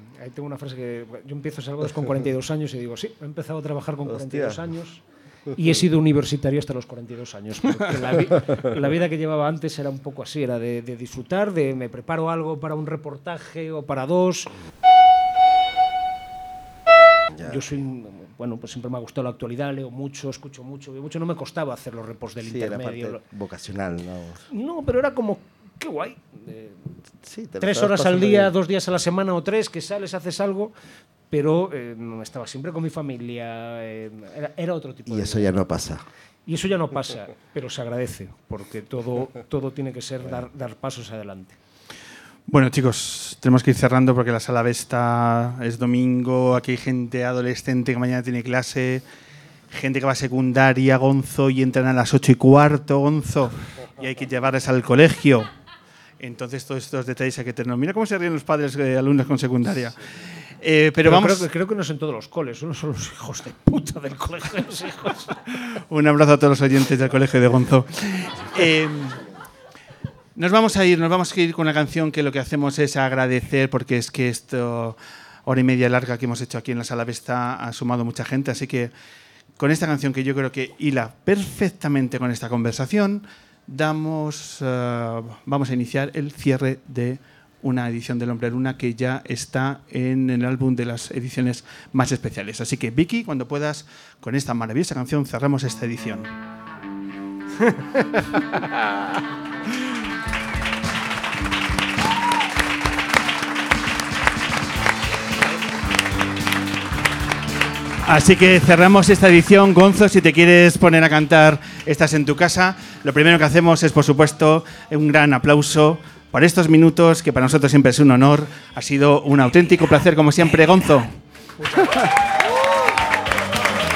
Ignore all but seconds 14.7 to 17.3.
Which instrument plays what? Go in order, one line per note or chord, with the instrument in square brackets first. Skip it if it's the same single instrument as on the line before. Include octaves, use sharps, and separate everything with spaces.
[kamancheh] F#5
F#5
E5